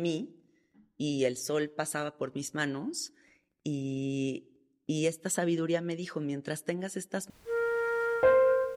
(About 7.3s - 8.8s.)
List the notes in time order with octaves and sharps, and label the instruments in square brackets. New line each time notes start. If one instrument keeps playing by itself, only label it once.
[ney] A#4
[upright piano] C5